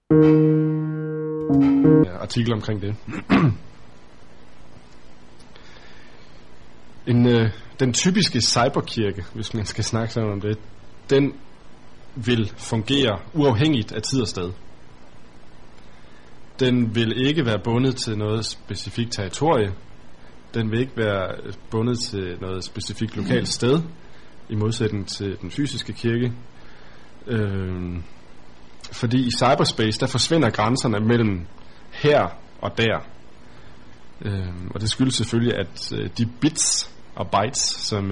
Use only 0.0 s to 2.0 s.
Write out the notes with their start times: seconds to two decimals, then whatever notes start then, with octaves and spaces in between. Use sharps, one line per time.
0.10 D#3
1.49 C#3
1.84 D#3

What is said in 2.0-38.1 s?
artikel omkring det. en, øh, den typiske cyberkirke, hvis man skal snakke sådan om det, den vil fungere uafhængigt af tid og sted. Den vil ikke være bundet til noget specifikt territorie. Den vil ikke være øh, bundet til noget specifikt lokalt sted, i modsætning til den fysiske kirke. Øh, fordi i cyberspace, der forsvinder grænserne mellem her og der. Øh, og det skyldes selvfølgelig, at øh, de bits og bytes, som